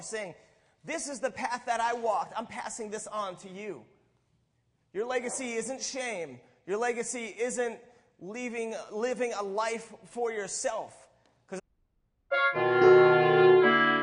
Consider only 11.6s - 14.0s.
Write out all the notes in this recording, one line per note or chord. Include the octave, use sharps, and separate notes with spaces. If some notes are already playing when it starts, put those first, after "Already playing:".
C#5 F5
B2 D#3 F4
F#4 A4
D3 A#3 E4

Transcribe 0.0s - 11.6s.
saying, this is the path that I walked. I'm passing this on to you. Your legacy isn't shame. Your legacy isn't leaving, living a life for yourself. Because